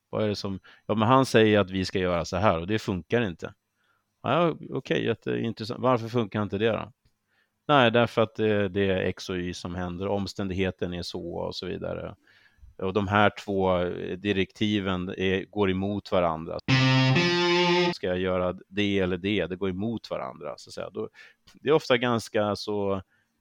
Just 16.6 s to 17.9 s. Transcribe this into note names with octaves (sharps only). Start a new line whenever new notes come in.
C3
F3